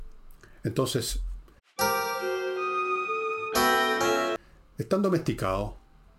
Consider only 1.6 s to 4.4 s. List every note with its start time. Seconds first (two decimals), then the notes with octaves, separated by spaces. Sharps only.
1.79 G4 A#4 C5 D6
2.21 F#4 C5
2.59 D#6
3.07 A4
3.55 B3 F#4 E5 G5 A#6
4.01 C#4 F4 E5